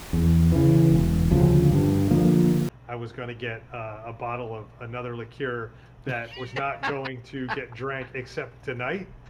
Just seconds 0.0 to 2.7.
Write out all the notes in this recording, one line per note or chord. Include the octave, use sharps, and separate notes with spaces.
E2
C#3 E3
E1
D2 C#3 F3
G2
D3 F3 A#3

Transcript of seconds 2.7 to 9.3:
I was going to get uh, a bottle of another liqueur that was not going to get drank except tonight.